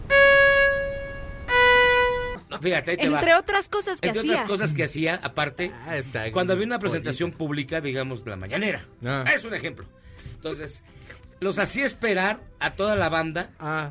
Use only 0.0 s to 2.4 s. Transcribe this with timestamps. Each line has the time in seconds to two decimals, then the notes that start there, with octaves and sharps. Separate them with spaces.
0.11 C#5
1.50 B4